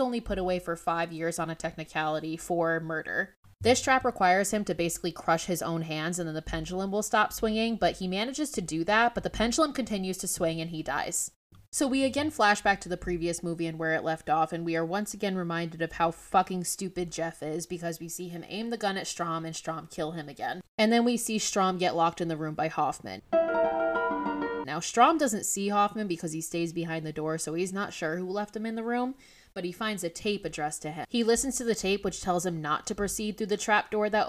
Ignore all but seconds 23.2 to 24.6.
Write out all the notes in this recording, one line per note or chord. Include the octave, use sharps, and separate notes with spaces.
E4 E5
A#4
A#5
E4 G5
A#4
A#4 B5
D4
D4 A#5
A#4